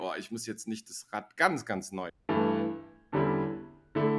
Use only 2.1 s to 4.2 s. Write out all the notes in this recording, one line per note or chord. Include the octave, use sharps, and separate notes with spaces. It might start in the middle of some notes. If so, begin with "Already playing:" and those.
G2 E3 A3
E2 D3 G3 C#4 E4
D3 A3 E4